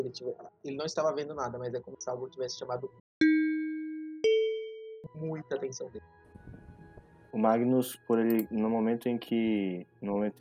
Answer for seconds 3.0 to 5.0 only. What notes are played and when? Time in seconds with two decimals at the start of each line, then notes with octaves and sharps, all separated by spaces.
3.21 D#4
4.24 A4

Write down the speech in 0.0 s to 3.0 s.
ele tivesse. Ele não estava vendo nada, mas é como se algo tivesse chamado